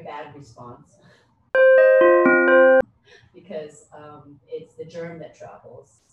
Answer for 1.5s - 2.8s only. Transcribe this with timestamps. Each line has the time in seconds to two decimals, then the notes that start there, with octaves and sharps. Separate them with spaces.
1.55 C5
1.78 D#5
2.01 F4
2.26 C4
2.48 C5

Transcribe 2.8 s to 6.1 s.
because um, it's the germ that travels